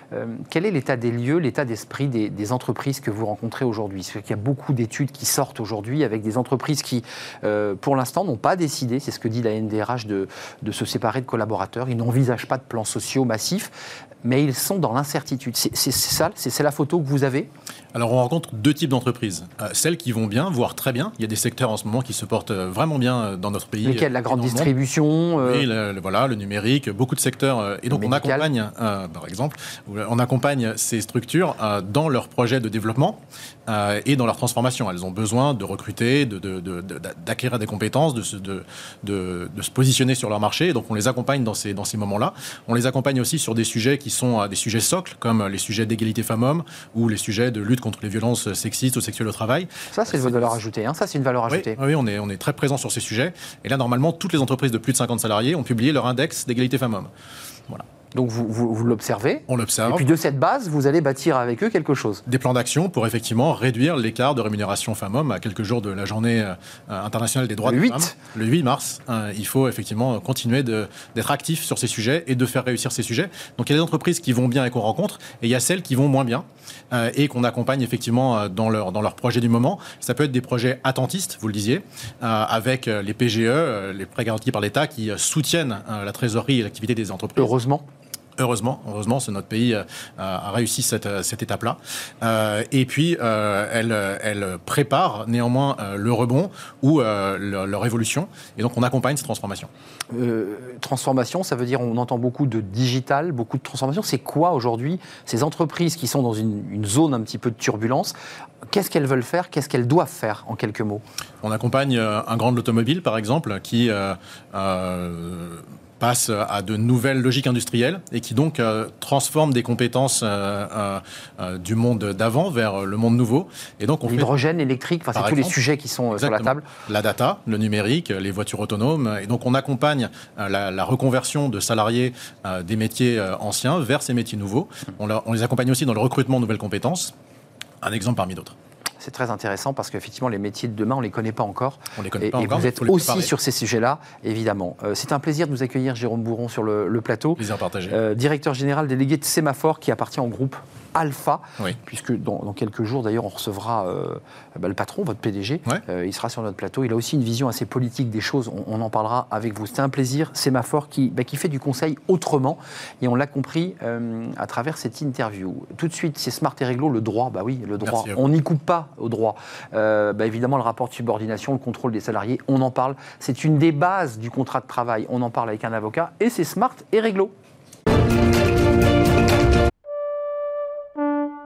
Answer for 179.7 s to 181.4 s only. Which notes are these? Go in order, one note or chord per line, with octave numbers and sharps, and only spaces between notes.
D5
D4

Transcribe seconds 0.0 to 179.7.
Euh, quel est l'état des lieux, l'état d'esprit des, entreprises que vous rencontrez aujourd'hui? Il y a beaucoup d'études qui sortent aujourd'hui avec des entreprises qui, euh, pour l'instant, n'ont pas décidé, c'est ce que dit la NDRH, de se séparer de collaborateurs. Ils n'envisagent pas de plans sociaux massifs mais ils sont dans l'incertitude. C'est ça, c'est la photo que vous avez? Alors on rencontre deux types d'entreprises. Euh, celles qui vont bien, voire très bien. Il y a des secteurs en ce moment qui se portent euh, vraiment bien euh, dans notre pays. Lesquels La grande distribution Oui, le, voilà, le numérique, beaucoup de secteurs. et donc on accompagne, par exemple, on accompagne ces structures dans leurs projets de développement et dans leur transformation. Elles ont besoin de recruter, d'acquérir des compétences, de se, de, se positionner sur leur marché. Donc on les accompagne dans ces, dans ces moments-là. On les accompagne aussi sur des sujets qui sont des sujets socles, comme les sujets d'égalité femmes-hommes ou les sujets de lutte contre les violences sexistes ou sexuelles au travail. Ça, c'est une valeur ajoutée. Hein. Ça, c'est une valeur ajoutée. Oui, on, est, on est très présent sur ces sujets. Et là, normalement, toutes les entreprises de plus de 50 salariés ont publié leur index d'égalité femmes-hommes. Voilà. Donc vous, vous, l'observez. On l'observe. Et puis de cette base, vous allez bâtir avec eux quelque chose. Des plans d'action pour effectivement réduire l'écart de rémunération femmes-hommes à quelques jours de la journée euh, internationale des droits le des 8. femmes. Le 8 mars. Euh, il faut effectivement continuer d'être actif sur ces sujets et de faire réussir ces sujets. Donc il y a des entreprises qui vont bien et qu'on rencontre, et il y a celles qui vont moins bien euh, et qu'on accompagne effectivement dans leur, dans leur projet du moment. Ça peut être des projets attentistes, vous le disiez, avec les PGE, les prêts garantis par l'État, qui soutiennent la trésorerie et l'activité des entreprises. Heureusement Heureusement, heureusement, c'est notre pays a réussi cette, cette étape-là. et puis, elle, elle prépare néanmoins le rebond ou leur, évolution. Et donc, on accompagne cette transformation. transformation, ça veut dire, on entend beaucoup de digital, beaucoup de transformation. C'est quoi aujourd'hui ces entreprises qui sont dans une, une zone un petit peu de turbulence? Qu'est-ce qu'elles veulent faire? Qu'est-ce qu'elles doivent faire, en quelques mots? On accompagne un grand de l'automobile, par exemple, qui passe à de nouvelles logiques industrielles et qui donc euh, transforme des compétences euh, euh, du monde d'avant vers le monde nouveau. Et donc l'hydrogène, électrique, enfin c'est tous les sujets qui sont sur la table. La data, le numérique, les voitures autonomes. Et donc on accompagne la, reconversion de salariés des métiers anciens vers ces métiers nouveaux. On, on les accompagne aussi dans le recrutement de nouvelles compétences. Un exemple parmi d'autres c'est très intéressant parce qu'effectivement, les métiers de demain, on ne les connaît pas encore. On les connaît et, pas et vous êtes aussi sur ces sujets-là, évidemment. Euh, c'est un plaisir de vous accueillir, Jérôme Bourron, sur le, plateau. Plaisir partagé. Euh, directeur général délégué de Sémaphore, qui appartient au groupe Alpha, puisque dans, quelques jours, d'ailleurs, on recevra euh, bah, le patron, votre PDG. Euh, il sera sur notre plateau. Il a aussi une vision assez politique des choses. On, en parlera avec vous. C'est un plaisir. Sémaphore qui, bah, qui fait du conseil autrement. Et on l'a compris euh, à travers cette interview. Tout de suite, c'est Smart et Réglo, le droit. Bah oui, le droit. On n'y coupe pas au droit. Bah, évidemment, le rapport de subordination, le contrôle des salariés, on en parle. C'est une des bases du contrat de travail. On en parle avec un avocat. Et c'est Smart et Réglo.